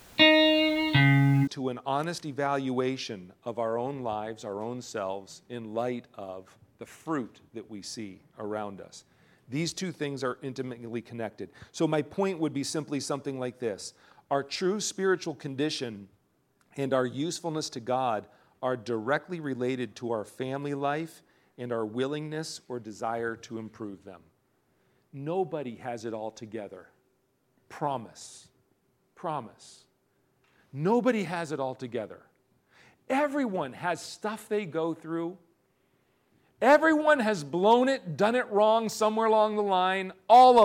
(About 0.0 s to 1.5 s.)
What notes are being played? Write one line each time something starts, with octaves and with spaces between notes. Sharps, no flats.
D#4
C#3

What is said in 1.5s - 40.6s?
to an honest evaluation of our own lives, our own selves, in light of the fruit that we see around us. These two things are intimately connected. So, my point would be simply something like this Our true spiritual condition and our usefulness to God are directly related to our family life and our willingness or desire to improve them. Nobody has it all together. Promise. Promise. Nobody has it all together. Everyone has stuff they go through. Everyone has blown it, done it wrong somewhere along the line. All